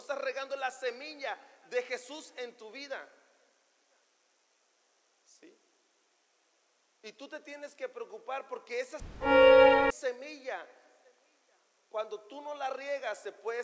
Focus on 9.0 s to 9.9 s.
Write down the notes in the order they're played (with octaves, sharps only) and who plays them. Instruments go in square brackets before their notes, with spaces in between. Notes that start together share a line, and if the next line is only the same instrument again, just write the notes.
[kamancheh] C#4 A#4 [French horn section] C5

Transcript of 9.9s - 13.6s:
semilla, cuando tú no la riegas, se puede